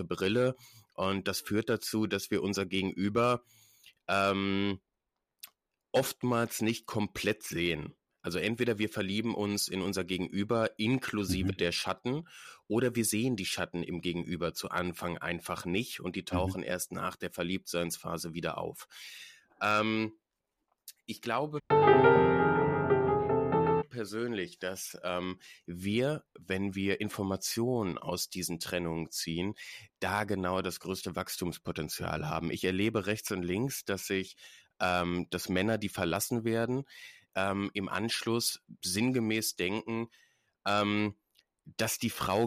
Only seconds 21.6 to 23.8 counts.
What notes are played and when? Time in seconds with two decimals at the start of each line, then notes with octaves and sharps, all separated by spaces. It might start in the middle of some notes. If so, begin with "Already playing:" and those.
21.70 G1 A4
21.82 G#4
21.87 G4
21.93 C3
22.04 A#4
22.16 F2
22.39 D#3 G#4
22.55 A4
22.61 G1
22.73 G#4
22.84 C3
22.90 G4
23.07 E1 G#4
23.29 C3 A4
23.52 E2 A4
23.67 A4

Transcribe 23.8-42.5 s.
persönlich, dass ähm, wir, wenn wir Informationen aus diesen Trennungen ziehen, da genau das größte Wachstumspotenzial haben. Ich erlebe rechts und links, dass sich, ähm, dass Männer, die verlassen werden, ähm, im Anschluss sinngemäß denken, ähm, dass die Frau